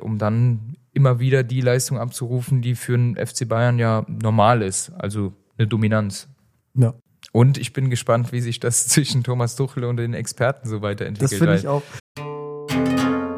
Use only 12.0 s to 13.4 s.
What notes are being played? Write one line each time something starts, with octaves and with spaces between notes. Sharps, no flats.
D3
F2 C3 E3 C5 F#5
A4 D#5
G#3 B3 C#4 F4 A4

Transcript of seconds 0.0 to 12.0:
um dann immer wieder die Leistung abzurufen, die für einen FC Bayern ja normal ist, also eine Dominanz. Ja. Und ich bin gespannt, wie sich das zwischen Thomas Tuchel und den Experten so weiterentwickelt. Das finde ich auch.